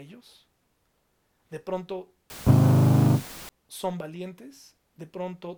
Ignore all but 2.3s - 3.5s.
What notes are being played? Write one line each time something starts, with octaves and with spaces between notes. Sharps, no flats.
G#2 C3 D#3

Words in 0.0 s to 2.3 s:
ellos? ¿De pronto